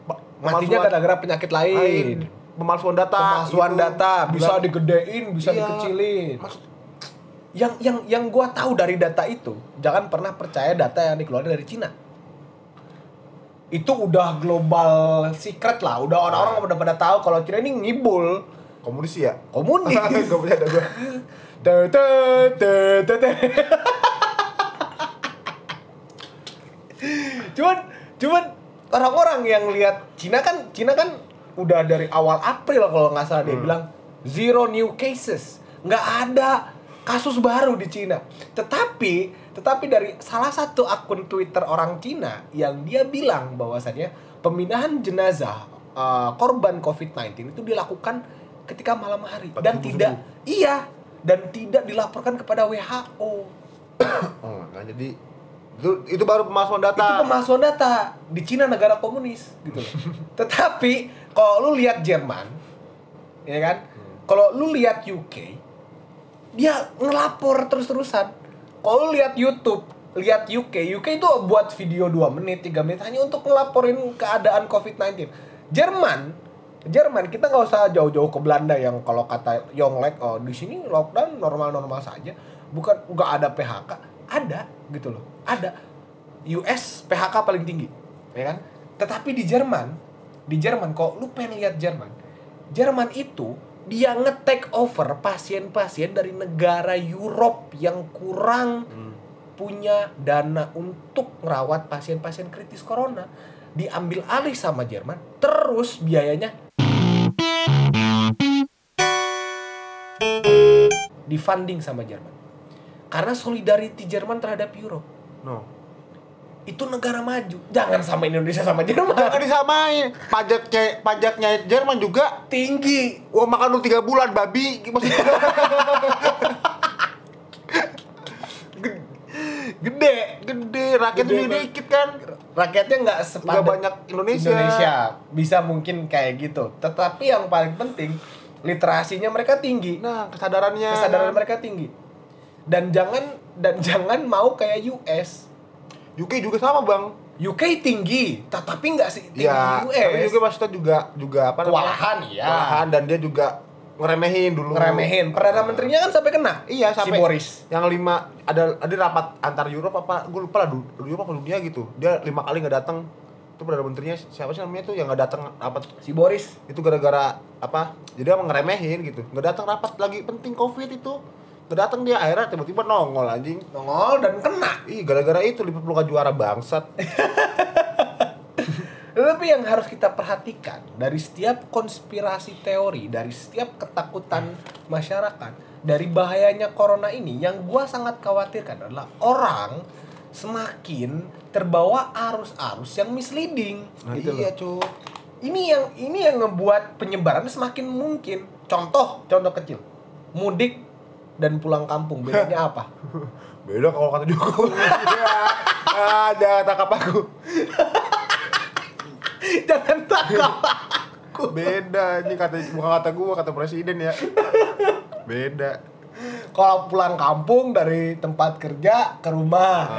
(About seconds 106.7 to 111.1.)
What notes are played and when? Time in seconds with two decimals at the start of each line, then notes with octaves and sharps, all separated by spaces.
106.79 A2 C#3
107.01 A#2 F3
107.39 E4
107.67 C#2
107.94 A2
108.40 C#4
108.99 F#4 D5 B5 C#6
110.21 A3
110.44 C#2 G#3
110.91 G5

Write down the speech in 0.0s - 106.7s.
Matinya gara-gara penyakit lain. lain pemalsuan data Pemalsuan gitu. data bisa Bilang- digedein, bisa Iya. dikecilin. Maksud- Yang yang yang gua tahu dari data itu, jangan pernah percaya data yang dikeluarin dari Cina. Itu udah global secret lah, udah orang-orang udah pada tahu kalau Cina ini ngibul. Komunis ya? Komunis. Gak percaya ada te. cuman cuman orang-orang yang lihat Cina kan Cina kan udah dari awal April kalau nggak salah dia Hmm. bilang zero new cases. Nggak ada kasus baru di Cina. Tetapi tetapi dari salah satu akun Twitter orang Cina yang dia bilang bahwasannya pemindahan jenazah uh, korban COVID-19 itu dilakukan ketika malam hari. Dan tidak iya dan tidak dilaporkan kepada WHO oh nggak jadi itu itu baru pemalsuan data. Itu pemalsuan data di Cina negara komunis gitu loh. Tetapi kalau lu lihat Jerman, ya kan? Kalau lu lihat UK, dia ngelapor terus-terusan. Kalau lihat YouTube, lihat UK, UK itu buat video 2 menit, 3 menit hanya untuk ngelaporin keadaan COVID-19. Jerman, Jerman kita nggak usah jauh-jauh ke Belanda yang kalau kata Yonglek, oh di sini lockdown normal-normal saja, bukan nggak ada PHK, ada gitu loh, ada. US PHK paling tinggi, ya kan? Tetapi di Jerman, di Jerman kok lu pengen lihat Jerman, Jerman itu dia nge-take over pasien-pasien dari negara Europe yang kurang punya dana untuk merawat pasien-pasien kritis corona. Diambil alih sama Jerman terus biayanya